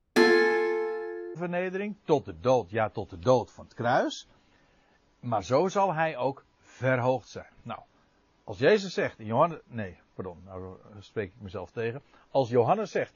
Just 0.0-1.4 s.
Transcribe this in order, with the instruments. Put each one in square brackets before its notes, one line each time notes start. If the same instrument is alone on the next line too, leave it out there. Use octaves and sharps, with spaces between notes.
[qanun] F4 A4 G#5